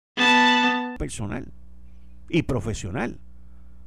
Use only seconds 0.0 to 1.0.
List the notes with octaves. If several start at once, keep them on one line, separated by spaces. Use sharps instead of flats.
B3 A5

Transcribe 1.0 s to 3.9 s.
personal y profesional,